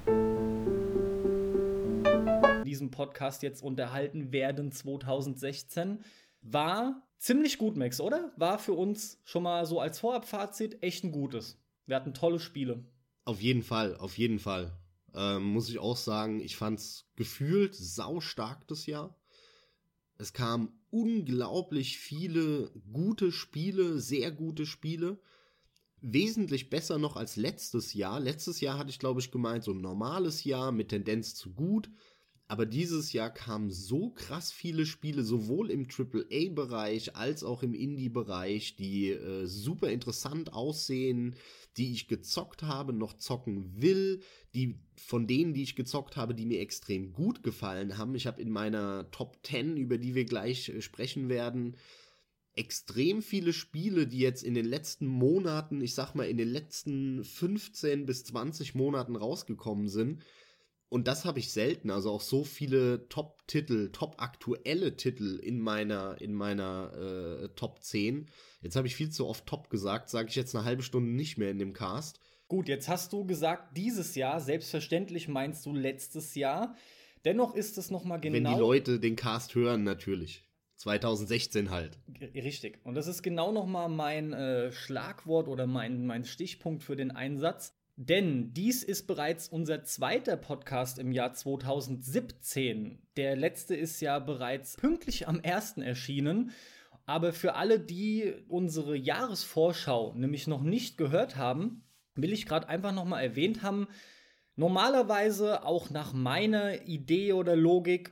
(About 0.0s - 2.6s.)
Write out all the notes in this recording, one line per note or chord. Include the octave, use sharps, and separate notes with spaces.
A2 A4
A2
G3
G3
G3
G3
A2
D5
A3
E5
A3 C#5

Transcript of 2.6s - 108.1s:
diesem Podcast jetzt unterhalten werden, 2016, war ziemlich gut, Max, oder? War für uns schon mal so als Vorabfazit echt ein gutes. Wir hatten tolle Spiele. Auf jeden Fall, auf jeden Fall. Ähm, muss ich auch sagen, ich fand's gefühlt saustark das Jahr. Es kamen unglaublich viele gute Spiele, sehr gute Spiele. Wesentlich besser noch als letztes Jahr. Letztes Jahr hatte ich, glaube ich, gemeint, so ein normales Jahr mit Tendenz zu gut. Aber dieses Jahr kamen so krass viele Spiele, sowohl im AAA-Bereich als auch im Indie-Bereich, die äh, super interessant aussehen, die ich gezockt habe, noch zocken will, die von denen, die ich gezockt habe, die mir extrem gut gefallen haben. Ich habe in meiner Top 10, über die wir gleich äh, sprechen werden, extrem viele Spiele, die jetzt in den letzten Monaten, ich sag mal in den letzten 15 bis 20 Monaten rausgekommen sind und das habe ich selten, also auch so viele Top-Titel, top-aktuelle Titel in meiner, in meiner äh, Top 10. Jetzt habe ich viel zu oft Top gesagt, sage ich jetzt eine halbe Stunde nicht mehr in dem Cast. Gut, jetzt hast du gesagt, dieses Jahr, selbstverständlich meinst du letztes Jahr. Dennoch ist es noch mal genau. Wenn die Leute den Cast hören, natürlich. 2016 halt. Richtig. Und das ist genau noch mal mein äh, Schlagwort oder mein, mein Stichpunkt für den Einsatz. Denn dies ist bereits unser zweiter Podcast im Jahr 2017. Der letzte ist ja bereits pünktlich am ersten erschienen. Aber für alle, die unsere Jahresvorschau nämlich noch nicht gehört haben, will ich gerade einfach noch mal erwähnt haben, Normalerweise, auch nach meiner Idee oder Logik,